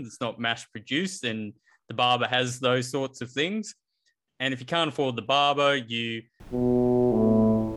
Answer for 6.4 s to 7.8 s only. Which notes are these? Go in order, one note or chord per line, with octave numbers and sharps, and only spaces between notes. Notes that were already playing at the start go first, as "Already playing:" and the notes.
B2
A2